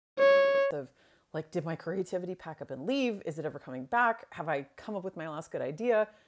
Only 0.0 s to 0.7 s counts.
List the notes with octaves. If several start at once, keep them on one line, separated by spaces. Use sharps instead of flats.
C#5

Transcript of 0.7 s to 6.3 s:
of like, did my creativity pack up and leave? Is it ever coming back? Have I come up with my last good idea?